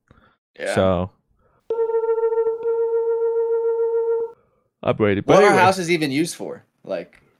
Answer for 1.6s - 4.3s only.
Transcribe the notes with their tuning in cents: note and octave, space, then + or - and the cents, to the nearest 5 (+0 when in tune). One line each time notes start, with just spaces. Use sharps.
A#4 -40
A#4 -25